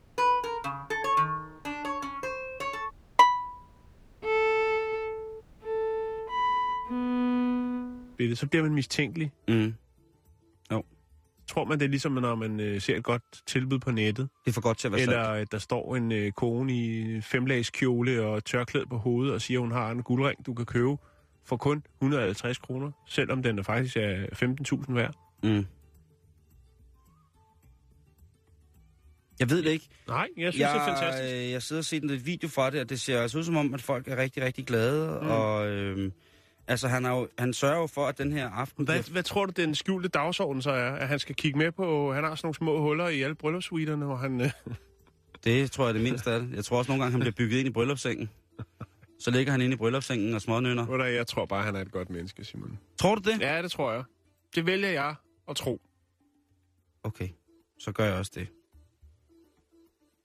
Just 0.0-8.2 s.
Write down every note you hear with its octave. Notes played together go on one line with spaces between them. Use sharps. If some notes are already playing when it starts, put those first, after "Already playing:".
B4
A#4
C#3
A4
C#5
D#3
D4
C#5
C#4
C5
C#5
A4
B5
A4
A4
B5
B3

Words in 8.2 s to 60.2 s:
ved det, så bliver man mistænkelig. Mm. Tror man, det er ligesom, når man øh, ser et godt tilbud på nettet, Det er for godt til at være eller sandt. at der står en øh, kone i femlags kjole og tørklæde på hovedet og siger, at hun har en guldring, du kan købe for kun 150 kroner, selvom den er faktisk er 15.000 værd. Mm. Jeg ved det ikke. Nej, jeg synes, jeg, det er fantastisk. øh, Jeg sidder og set en video fra det, og det ser altså ud som om, at folk er rigtig, rigtig glade. Mm. Og øh, altså, han, har jo, han sørger jo for, at den her aften... Hvad, bliver- hvad tror du, den skjulte dagsorden så er? At han skal kigge med på... Han har sådan nogle små huller i alle bryllupssuiterne, hvor han... Øh, Det tror jeg er det mindste af det. Jeg tror også nogle gange, han bliver bygget ind i bryllupssengen. Så ligger han inde i bryllupssengen og smånønner. Jeg tror bare, han er et godt menneske, Simon. Tror du det? Ja, det tror jeg. Det vælger jeg at tro. Okay, så gør jeg også det.